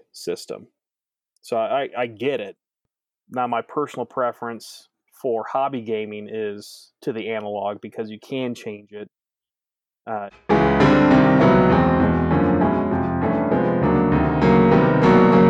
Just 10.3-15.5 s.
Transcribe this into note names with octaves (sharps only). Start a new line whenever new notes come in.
C#2 C#3 E3 G#3
G2 D3 G3 C4
C2 C3 D#3
C#2 B2 F#3 B3 E4
E2 B2 G#3 C4
E2 B2 G#3
F#2 D3 F3 A#3 C#4
B2 G#3 C#4 E4
F2 C3 F3
G2 E3 A3 C#4
C3 F3 G#3 B3
D2 C#3 F#3 A#3 D4
D2 C3 D#3
D2 C#3 F#3 A#3
C3 D#3 G3 B3
C2 B2 F#3 A#3
C#3 F#3 A#3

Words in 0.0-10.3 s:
system. So I, I get it. Now my personal preference for hobby gaming is to the analog because you can change it uh,